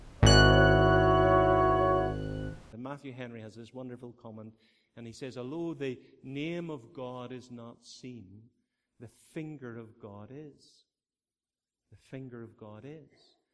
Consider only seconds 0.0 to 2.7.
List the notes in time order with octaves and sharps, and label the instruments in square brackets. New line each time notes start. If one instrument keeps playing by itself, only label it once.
[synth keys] G#1 F#6 [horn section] E4 F#4 C#5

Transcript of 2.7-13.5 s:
And Matthew Henry has this wonderful comment, and he says, although the name of God is not seen, the finger of God is. The finger of God is.